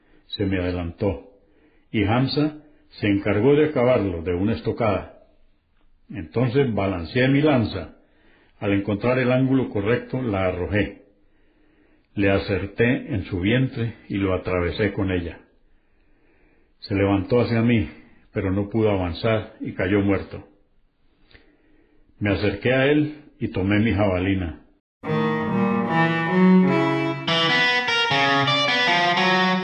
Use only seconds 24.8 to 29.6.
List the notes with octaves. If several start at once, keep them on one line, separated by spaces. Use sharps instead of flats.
A2 D#3
A#2 G3
E3
F#3
C#3 E4
E3
B3
A#4
C#3
D5
B3
F3
F#3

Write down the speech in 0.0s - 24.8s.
se me adelantó, y Hamza se encargó de acabarlo de una estocada. Entonces balanceé mi lanza. Al encontrar el ángulo correcto, la arrojé. Le acerté en su vientre y lo atravesé con ella. Se levantó hacia mí, pero no pudo avanzar y cayó muerto. Me acerqué a él y tomé mi jabalina.